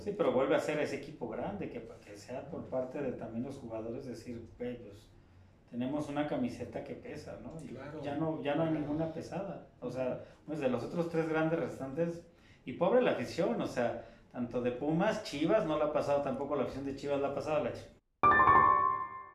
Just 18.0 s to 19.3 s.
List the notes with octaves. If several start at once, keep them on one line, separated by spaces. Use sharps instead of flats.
D6
A6
C6
C#6
C6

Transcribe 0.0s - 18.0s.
Sí, pero vuelve a ser ese equipo grande, que, que sea por parte de también los jugadores decir, "Güey, pues tenemos una camiseta que pesa, ¿no? Y Claro. ya no, ya no hay ninguna pesada. O sea, pues de los otros tres grandes restantes, Y pobre la afición, o sea, tanto de Pumas, Chivas, no la ha pasado tampoco la afición de Chivas, la ha pasado la,